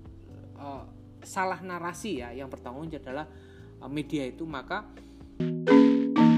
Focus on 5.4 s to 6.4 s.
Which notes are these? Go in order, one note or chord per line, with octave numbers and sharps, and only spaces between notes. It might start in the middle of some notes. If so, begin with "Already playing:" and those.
Already playing: E3 B3 F#4
A#3 C#4 G#4 B4
E3 A#3 D#4